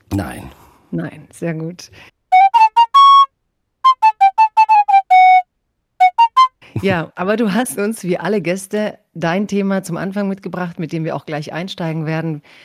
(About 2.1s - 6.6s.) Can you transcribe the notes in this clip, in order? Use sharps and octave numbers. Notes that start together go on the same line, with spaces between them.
F#5
G5
A#5
A5
A#5
C#6
C6
A5
G5
A5
A5
A5
G#5
G#5
G5
F#5
F#5
A#5
C6